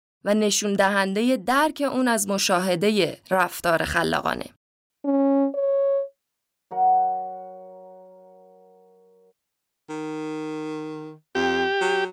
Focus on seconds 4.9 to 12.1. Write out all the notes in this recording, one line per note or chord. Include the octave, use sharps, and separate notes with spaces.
C#4
C#5
F#3 A#4 F#5
D#3
F2 G4
F#3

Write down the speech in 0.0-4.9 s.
و نشون دهنده درک اون از مشاهده رفتار خلاقانه.